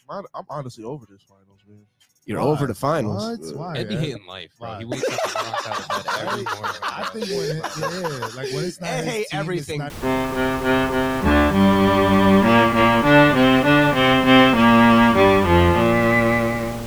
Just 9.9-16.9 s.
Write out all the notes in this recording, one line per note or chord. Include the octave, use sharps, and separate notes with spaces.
C3
C3
C3
C3
D2 D3
G2 G3
A#2 A#3
A#2 A#3
D3 D4
C3 C4
D3 D4
C3 C4
C3 C4
A#2 A#3
G2 G3
F2 F3
A#2